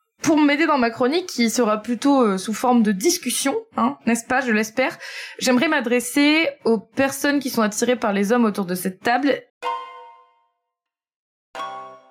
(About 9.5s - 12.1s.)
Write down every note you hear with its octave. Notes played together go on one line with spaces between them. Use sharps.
B4 F5 A#5 C6
C3 G3 D4 C#6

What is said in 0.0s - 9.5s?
pour m'aider dans ma chronique, qui sera plutôt euh, sous forme de discussion, hein, n'est-ce pas, je l'espère, j'aimerais m'adresser aux personnes qui sont attirées par les hommes autour de cette table.